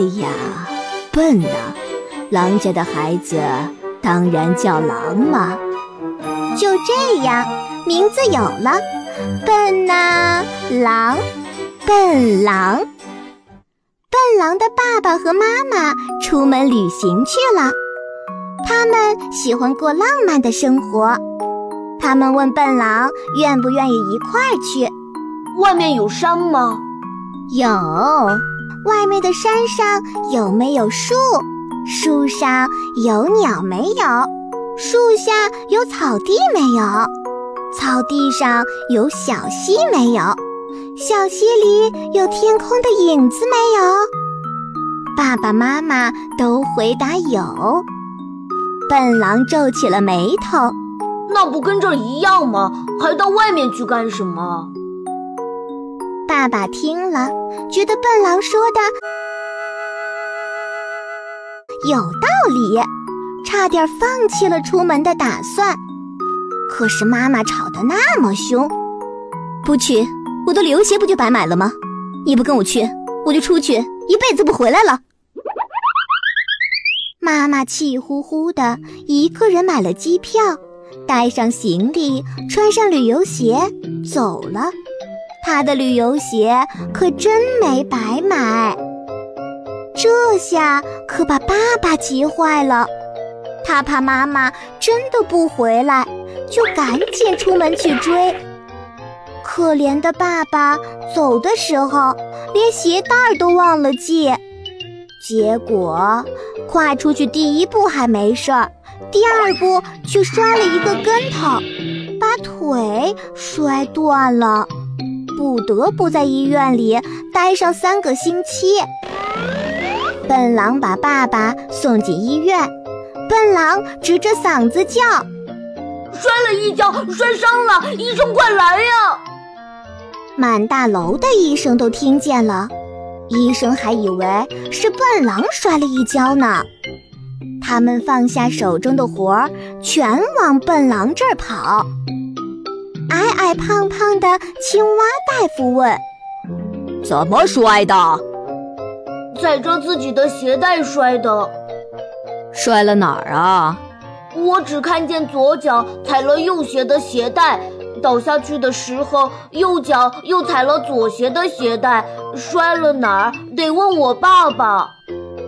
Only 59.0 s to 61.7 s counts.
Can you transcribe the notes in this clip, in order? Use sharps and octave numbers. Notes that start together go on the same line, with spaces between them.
G#4 E5 F#6